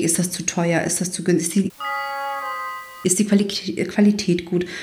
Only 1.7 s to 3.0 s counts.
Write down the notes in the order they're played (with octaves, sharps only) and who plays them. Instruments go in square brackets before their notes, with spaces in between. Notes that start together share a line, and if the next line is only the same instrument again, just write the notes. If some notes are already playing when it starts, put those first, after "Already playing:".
[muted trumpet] C#4 [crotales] D#6 B6
[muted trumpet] C5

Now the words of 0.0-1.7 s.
Ist das zu teuer? Ist das zu günstig?